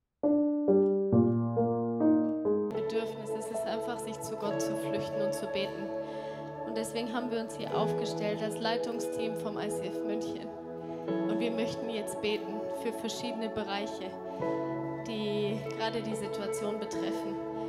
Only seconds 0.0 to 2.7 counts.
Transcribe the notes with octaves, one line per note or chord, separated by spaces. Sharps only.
D4
G3
A#2
A#3
D#4
G#3